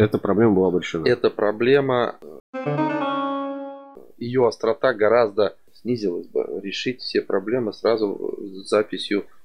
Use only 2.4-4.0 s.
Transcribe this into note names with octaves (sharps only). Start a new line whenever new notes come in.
C4
D3
D#4
D4
C#4